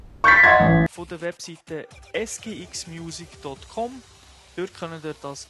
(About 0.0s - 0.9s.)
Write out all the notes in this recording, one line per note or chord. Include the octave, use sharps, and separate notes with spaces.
C#6 G6 A6 B6
D#5 E5 F#5 C6 G#6
A1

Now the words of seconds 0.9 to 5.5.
von der Webseite sgxmusic.com. Dort könnt ihr das